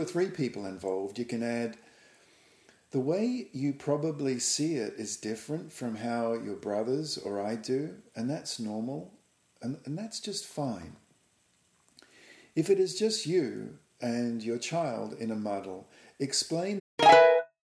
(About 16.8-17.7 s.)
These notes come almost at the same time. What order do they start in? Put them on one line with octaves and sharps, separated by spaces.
A#4 D#5 G#5 E5 B4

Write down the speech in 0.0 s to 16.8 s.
three people involved, you can add, the way you probably see it is different from how your brothers or I do, and that's normal. And, and that's just fine. If it is just you and your child in a muddle, explain